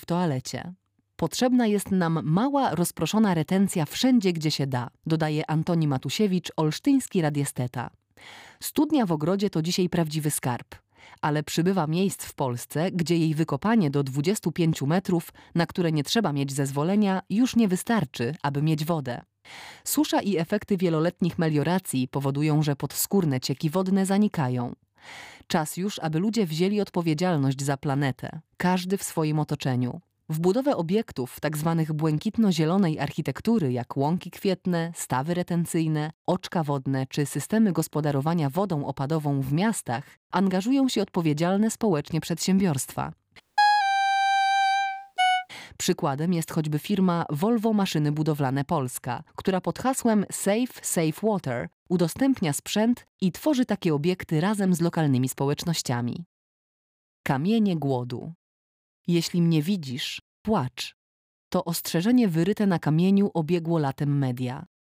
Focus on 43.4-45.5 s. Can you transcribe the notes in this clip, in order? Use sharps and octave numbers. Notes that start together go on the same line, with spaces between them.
G#5
G5
F#5